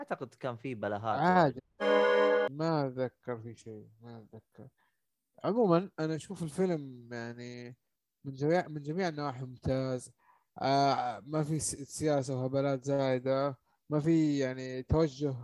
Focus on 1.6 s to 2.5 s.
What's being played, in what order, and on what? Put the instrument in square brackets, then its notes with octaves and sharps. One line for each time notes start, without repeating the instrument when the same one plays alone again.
[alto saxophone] G#3 [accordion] D4 C#5 C6 [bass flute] B4